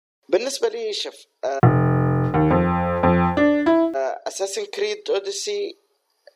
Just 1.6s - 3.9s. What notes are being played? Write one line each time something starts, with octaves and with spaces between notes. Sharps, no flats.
F1
D#2
F2
F2
D4
E4